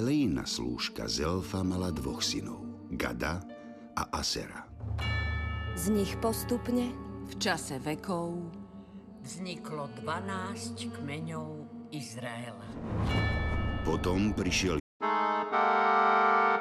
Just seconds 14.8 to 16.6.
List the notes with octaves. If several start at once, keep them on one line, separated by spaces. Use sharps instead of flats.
G#3 A3 D#4 G#4 A4
G#3 A#3 G4 A4 A#4 F#5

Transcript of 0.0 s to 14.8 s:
Lejna slúžka Zelfa mala dvoch synov, Gada a Asera. Z nich postupne v čase vekov vzniklo 12 kmeňov Izraela. Potom prišiel